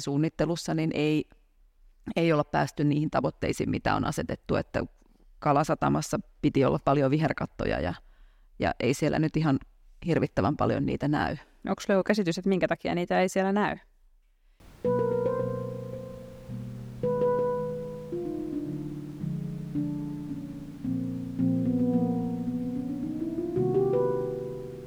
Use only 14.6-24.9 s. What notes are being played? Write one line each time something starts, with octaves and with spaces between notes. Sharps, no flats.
B2 F#3 A#3 B4
A#4
B4
C5
B2 F#3 A#3 C5
B2 G3 A#3 C5
B2 G3 A#3
D#3 G#3 B4
B4
B4
D#3 G#3
D3 F#3 A3 F4
D#4
D#4
D4
D3 F#3 A3
D3 F3 G#3
D3 F3 G#3 D4
A#2 F3 A#3 C#4
A#2 F3 A#3 C4
A#2 F3 A#3 C4
B3
B3
A#2 F3 A#3
C#3 E3 G3 A#3 B3
C4
C#4
D4
C#3 E3 G3 A#3 D#4
E4
F4
C3 D#3 G3 A#3 F#4
G4
B4